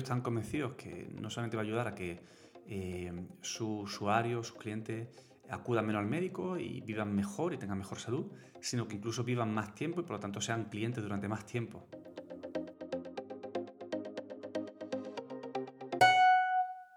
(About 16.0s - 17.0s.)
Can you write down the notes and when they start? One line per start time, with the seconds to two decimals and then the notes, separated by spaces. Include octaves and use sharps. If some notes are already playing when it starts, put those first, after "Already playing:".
16.01 F#5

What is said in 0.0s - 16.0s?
están convencidos que no solamente va a ayudar a que eh, su usuario, sus clientes, acudan menos al médico y vivan mejor y tengan mejor salud, sino que incluso vivan más tiempo y por lo tanto sean clientes durante más tiempo.